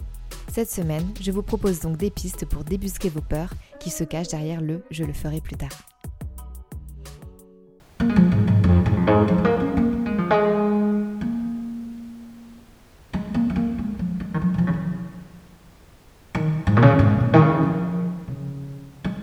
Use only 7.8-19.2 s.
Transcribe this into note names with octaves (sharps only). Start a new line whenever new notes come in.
A#3
G#3
F3
G#2
G#2
F2
G#2
F2
G#2
F3
G#3
A#3
C#4
A#3
A#3
G#3
F3
G#3
A#3
G#3
A#3
G#3
A#3
G#3
F3
G#3
D#3
F3
D#3
F3
C#3
D#3
D#3
G#2
A#2
C#3
G#2
A#2
D#3
C#3
F3
C#3
G#3